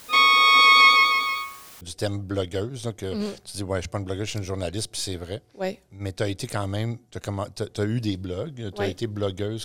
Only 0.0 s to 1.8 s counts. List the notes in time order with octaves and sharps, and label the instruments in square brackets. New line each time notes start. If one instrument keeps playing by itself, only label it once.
[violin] C#6 D#6